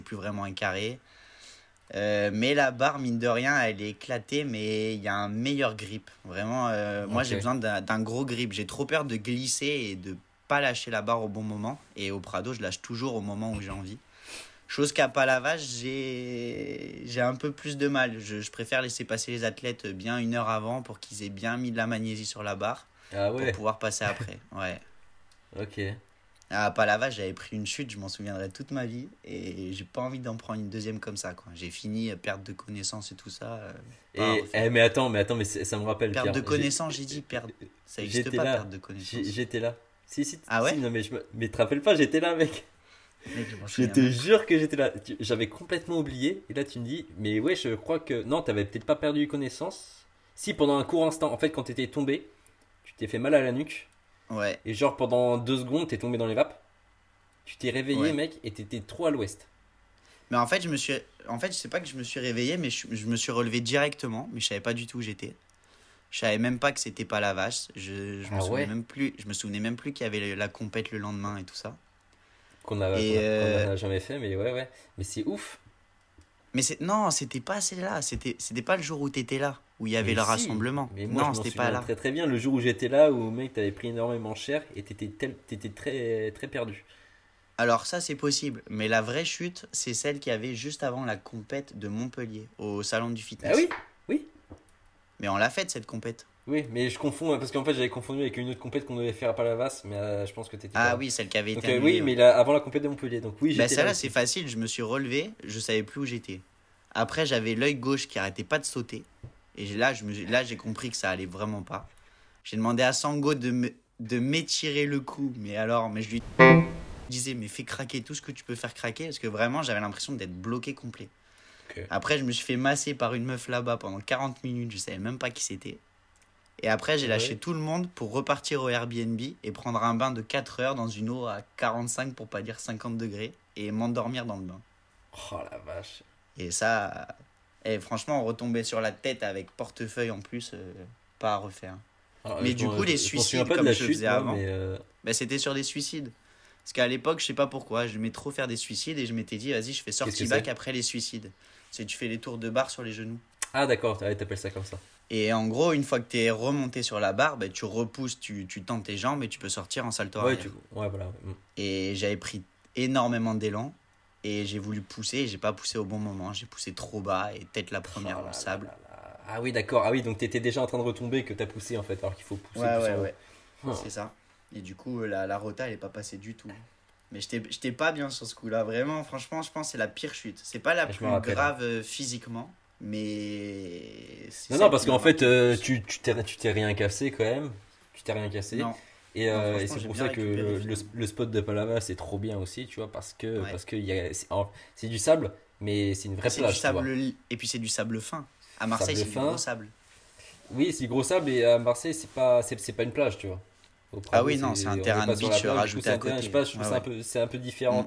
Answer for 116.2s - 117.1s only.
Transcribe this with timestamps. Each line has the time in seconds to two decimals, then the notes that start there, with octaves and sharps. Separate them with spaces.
116.39 C3 E3
116.50 E3